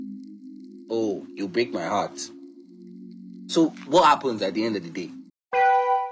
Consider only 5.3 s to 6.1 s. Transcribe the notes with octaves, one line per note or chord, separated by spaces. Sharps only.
B4 G5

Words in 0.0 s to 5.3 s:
Oh, you break my heart. So, what happens at the end of the day?